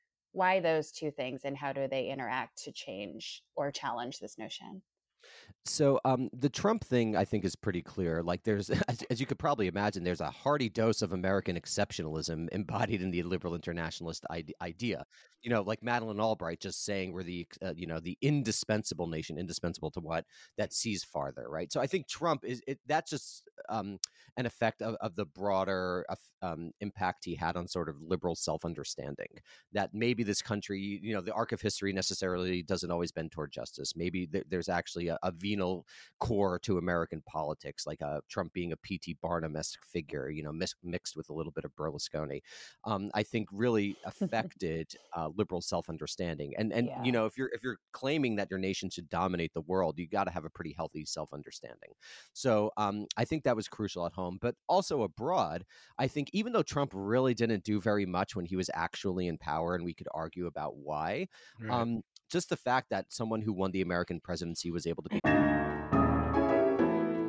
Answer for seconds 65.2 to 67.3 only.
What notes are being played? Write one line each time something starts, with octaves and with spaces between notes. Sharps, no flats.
G#1 D2 D#4 G#6 A#6 E7
D#1 A1 C#3 D#6
C#4 E4 G#4 G#5 C#6
C#4 G4 A#4 E5
E3 A3 B3 E4 F#4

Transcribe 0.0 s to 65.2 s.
Why those two things, and how do they interact to change or challenge this notion? So um, the Trump thing, I think, is pretty clear. Like, there's, as, as, you could probably imagine, there's a hearty dose of American exceptionalism embodied in the liberal internationalist idea. You know, like Madeleine Albright just saying we're the, uh, you know, the indispensable nation, indispensable to what that sees farther, right? So I think Trump is it, that's just um, an effect of, of the broader um, impact he had on sort of liberal self understanding. That maybe this country, you know, the arc of history necessarily doesn't always bend toward justice. Maybe th- there's actually a, a, venal core to American politics, like a uh, Trump being a P.T. Barnum esque figure, you know, mis- mixed with a little bit of Berlusconi. Um, I think really affected uh, liberal self understanding. And and yeah. you know, if you're if you're claiming that your nation should dominate the world, you got to have a pretty healthy self understanding. So um, I think that was crucial at home, but also abroad. I think even though Trump really didn't do very much when he was actually in power, and we could argue about why. Right. Um, just the fact that someone who won the American presidency was able to be